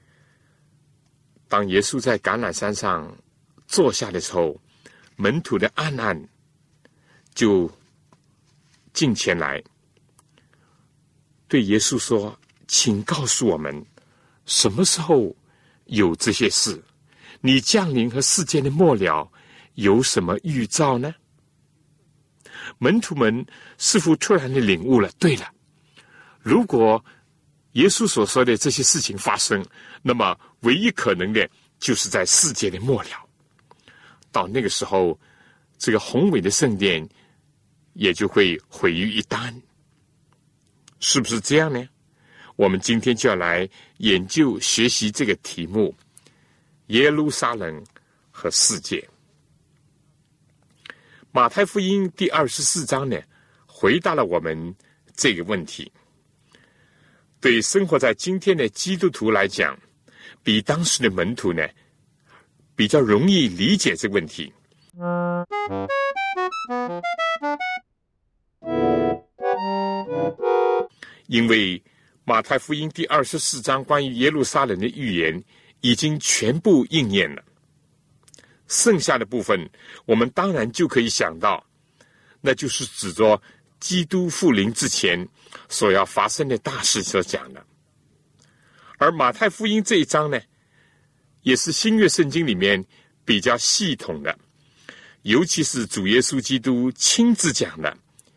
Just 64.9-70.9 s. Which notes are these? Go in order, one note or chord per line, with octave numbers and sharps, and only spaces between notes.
F3
G#4
G2
C#5
G5
F#4
E6
B3
F3
F5
E5
D4
F#5
E2 A#2 D3 B3 E4 E5
G4 B4 C#5 F#5
G3 A#5
G#2 C#3 E3 D4 B4
F#4 G#4 A#4 B4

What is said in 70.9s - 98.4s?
因为。马太福音第二十四章关于耶路撒冷的预言已经全部应验了，剩下的部分我们当然就可以想到，那就是指着基督复临之前所要发生的大事所讲的。而马太福音这一章呢，也是新约圣经里面比较系统的，尤其是主耶稣基督亲自讲的